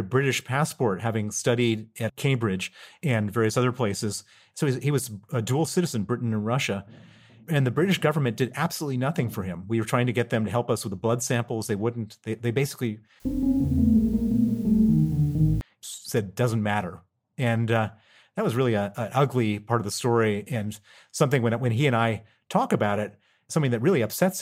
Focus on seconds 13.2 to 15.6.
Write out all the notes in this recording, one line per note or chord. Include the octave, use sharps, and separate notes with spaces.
F1 C4 D4
B3 C#4
E2 C#3 A#3 C4
A3 B3
A#1 G#3 A#3
A3
G#3 A#3
A#2 A3 B3
G#3 A#3
E1 G3 A3
D#3
D3
D#2
D3
A1 D#3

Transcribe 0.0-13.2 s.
a British passport, having studied at Cambridge and various other places. So he was a dual citizen, Britain and Russia. And the British government did absolutely nothing for him. We were trying to get them to help us with the blood samples. They wouldn't. They, they basically